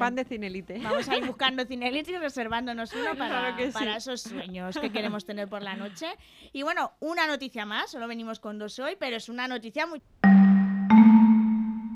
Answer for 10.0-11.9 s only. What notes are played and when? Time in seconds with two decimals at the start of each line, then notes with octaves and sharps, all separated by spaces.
10.24 G3
10.90 A3
10.98 A#3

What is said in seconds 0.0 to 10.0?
Fan de Cinelite. Vamos a ir buscando Cinelite y reservándonos uno para, Claro que sí. para esos sueños que queremos tener por la noche. Y bueno, una noticia más, solo venimos con dos hoy, pero es una noticia muy